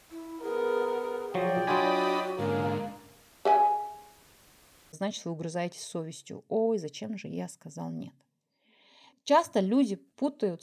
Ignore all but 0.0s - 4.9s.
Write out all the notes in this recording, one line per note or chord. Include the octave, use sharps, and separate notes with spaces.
E4
B3 G#4 A#4
F3 F#3 D5 G5
F#3 D4 F4 F#4 D#5 G#5 B5
G#2 D3 A#3 C#4
G#4 E5 G#5